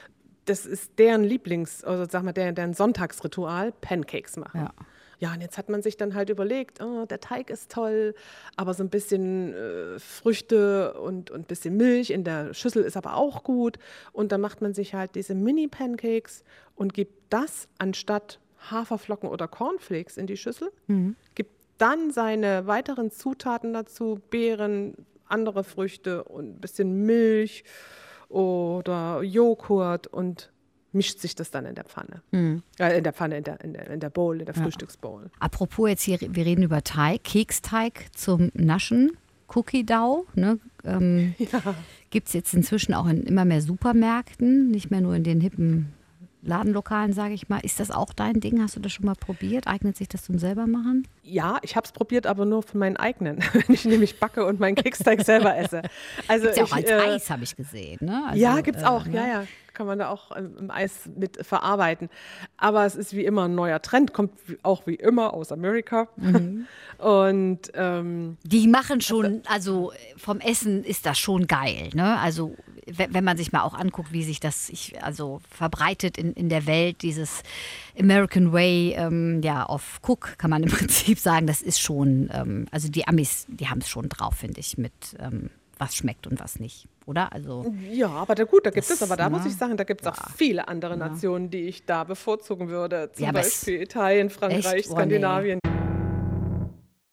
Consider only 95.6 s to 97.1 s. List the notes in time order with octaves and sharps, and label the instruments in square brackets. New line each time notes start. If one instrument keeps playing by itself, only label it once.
[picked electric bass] E1 F#2 E3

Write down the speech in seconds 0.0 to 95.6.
das ist deren Lieblings, also sag mal, deren, deren Sonntagsritual, Pancakes machen. Ja. Ja, und jetzt hat man sich dann halt überlegt, oh, der Teig ist toll, aber so ein bisschen äh, Früchte und, und ein bisschen Milch in der Schüssel ist aber auch gut. Und dann macht man sich halt diese Mini-Pancakes und gibt das anstatt Haferflocken oder Cornflakes in die Schüssel, gibt dann seine weiteren Zutaten dazu, Beeren, andere Früchte und ein bisschen Milch oder Joghurt und mischt sich das dann in der Pfanne. Äh, in der Pfanne, in der, in der, in der Bowl, in der Frühstücksbowl. Apropos jetzt hier, wir reden über Teig, Keksteig zum Naschen, Cookie Dough. Ne? Ähm, Gibt es jetzt inzwischen auch in immer mehr Supermärkten, nicht mehr nur in den hippen Ladenlokalen, sage ich mal. Ist das auch dein Ding? Hast du das schon mal probiert? Eignet sich das zum selber machen? Ja, ich habe es probiert, aber nur von meinen eigenen, wenn ich nämlich backe und meinen Keksteig selber esse. Also Gibt's ja auch ich, als äh, Eis, habe ich gesehen. Ne? Also, ja, gibt's äh, auch. ne? Ja, ja, kann man da auch ähm, im Eis mit verarbeiten. Aber es ist wie immer ein neuer Trend, kommt auch wie immer aus Amerika. Mhm. Und ähm, Die machen schon, also vom Essen ist das schon geil. Ne? Also we- wenn man sich mal auch anguckt, wie sich das ich, also verbreitet in, in der Welt, dieses American Way ähm, ja, of Cook, kann man im Prinzip sagen, das ist schon, ähm, also die Amis, die haben es schon drauf, finde ich, mit ähm, was schmeckt und was nicht. Oder? Also Ja, aber da, gut, da gibt Das, es, aber da muss ne? ich sagen, da gibt es auch Ja. viele andere Nationen, die ich da bevorzugen würde. Zum Ja, Beispiel Italien, Frankreich, echt, oh, nee, Skandinavien.